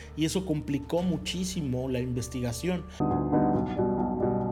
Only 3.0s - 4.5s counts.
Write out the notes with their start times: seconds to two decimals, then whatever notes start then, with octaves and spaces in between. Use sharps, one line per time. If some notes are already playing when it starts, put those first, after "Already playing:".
Already playing: D2 D3 G3 B3 D#4 D#6
3.10 D2
3.32 D3 G3 B3 D#4
3.54 B1
3.76 B2 G3
3.98 B1
4.20 B2 G3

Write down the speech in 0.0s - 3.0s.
y eso complicó muchísimo la investigación